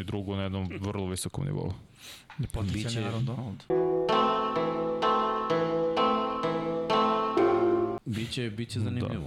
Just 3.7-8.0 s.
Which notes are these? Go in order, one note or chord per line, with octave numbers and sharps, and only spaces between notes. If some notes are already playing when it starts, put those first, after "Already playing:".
Already playing: E3 E4 F#4
A3 C4
E3
A3 C4
E3
A3 C4
E3
A3 C4
A2 F4 G4